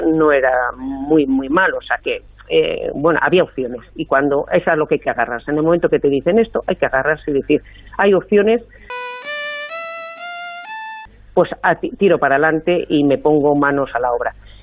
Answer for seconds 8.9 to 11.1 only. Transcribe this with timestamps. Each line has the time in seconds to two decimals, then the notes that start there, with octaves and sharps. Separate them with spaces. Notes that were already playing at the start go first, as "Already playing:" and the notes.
Already playing: B4
9.24 D5
9.72 E5
10.19 F5
10.67 A5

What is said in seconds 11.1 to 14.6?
pues tiro para adelante y me pongo manos a la obra.